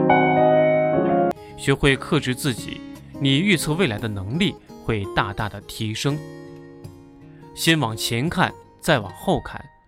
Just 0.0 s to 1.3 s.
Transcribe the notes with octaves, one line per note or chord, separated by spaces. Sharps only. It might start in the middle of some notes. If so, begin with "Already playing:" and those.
Already playing: D#3 F#3 C4
F#5
D#5
F3 G#3 C#4 C#5
F5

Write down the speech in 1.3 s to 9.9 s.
学会克制自己，你预测未来的能力会大大的提升。先往前看，再往后看。